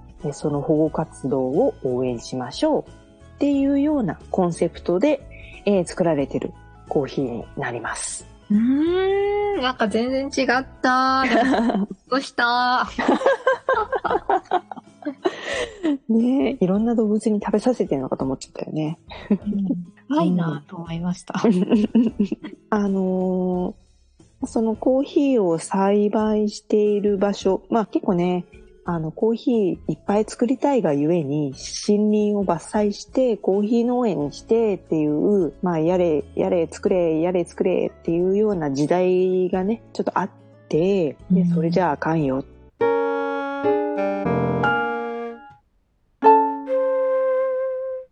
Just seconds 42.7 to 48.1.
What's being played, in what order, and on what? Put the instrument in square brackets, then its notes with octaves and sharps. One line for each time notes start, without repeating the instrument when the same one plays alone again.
[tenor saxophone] C#4 [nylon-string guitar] A#4
[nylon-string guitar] D4 G#4
[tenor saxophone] G3
[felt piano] F1 [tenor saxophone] A#3
[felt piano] G#5 F6
[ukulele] C#4 A4 A5
[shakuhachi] C5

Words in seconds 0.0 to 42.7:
えその保護活動を応援しましょう。っていうようなコンセプトで、えー作られてるコーヒーになります。うーん、なんか全然違った。どう したねえいろんな動物に食べさせてるのかと思っちゃったよね。ないなと思いました。あのーそのコーヒーを栽培している場所、まあ結構ね、あの、コーヒーいっぱい作りたいがゆえに、森林を伐採して、コーヒー農園にしてっていう、まあ、やれ、やれ、作れ、やれ、作れっていうような時代がね、ちょっとあって、で、うんそれじゃああかんよ。